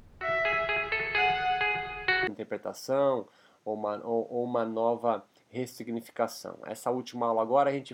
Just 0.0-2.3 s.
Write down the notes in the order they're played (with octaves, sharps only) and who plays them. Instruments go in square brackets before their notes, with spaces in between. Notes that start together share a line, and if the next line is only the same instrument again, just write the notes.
[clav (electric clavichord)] F#4 [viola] E5
[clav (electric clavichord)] G#4
G#4
A4
[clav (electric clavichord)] G#4 [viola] F#5
[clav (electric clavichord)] G#4
F#4